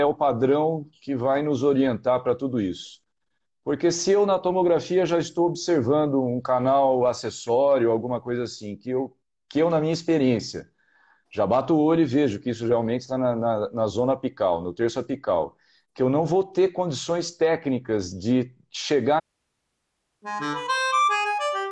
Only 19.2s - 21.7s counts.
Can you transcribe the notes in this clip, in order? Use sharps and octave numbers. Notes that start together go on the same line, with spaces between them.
G#3
D3
B4
C5
D6
G#4
G#5
D5
G4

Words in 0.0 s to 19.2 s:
é o padrão que vai nos orientar para tudo isso. Porque se eu na tomografia já estou observando um canal acessório, alguma coisa assim, que eu, que eu na minha experiência, já bato o olho e vejo que isso realmente está na, na, na zona apical, no terço apical, que eu não vou ter condições técnicas de chegar